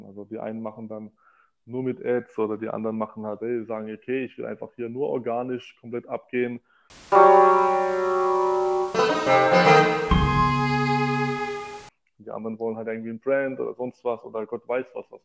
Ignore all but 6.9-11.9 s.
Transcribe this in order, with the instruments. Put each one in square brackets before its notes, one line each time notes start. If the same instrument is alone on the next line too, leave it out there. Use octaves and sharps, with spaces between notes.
[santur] F#3 G3
[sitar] A3 B3
D#4
C3
F3 B3
D#3 A3 A#3
[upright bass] C#3 B3 [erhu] G#4 [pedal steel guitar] C6